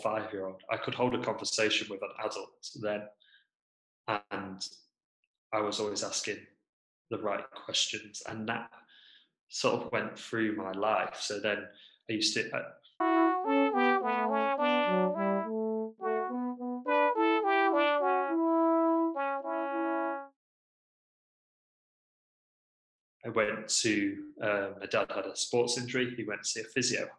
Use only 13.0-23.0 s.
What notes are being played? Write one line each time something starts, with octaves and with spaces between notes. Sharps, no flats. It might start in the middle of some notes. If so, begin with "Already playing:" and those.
Already playing: E4 F#4
C#4 A4
B3 G4
A3 B3
C#4
B3 D4
F#3
G3 E4
A3
A3 F#4
B3
B3
D4 B4
E4 A4
E4 G4
D4
C#4 F#4
E4
C#4
C#4 E4
E4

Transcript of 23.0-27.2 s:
I went to. Um, my dad had a sports injury. He went to see a physio.